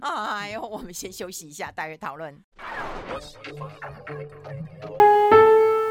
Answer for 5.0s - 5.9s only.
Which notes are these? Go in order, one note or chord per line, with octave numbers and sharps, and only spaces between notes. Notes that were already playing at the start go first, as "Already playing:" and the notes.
Already playing: G#4
A4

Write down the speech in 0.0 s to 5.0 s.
啊， 哎呦，我们先休息一下，待会讨论。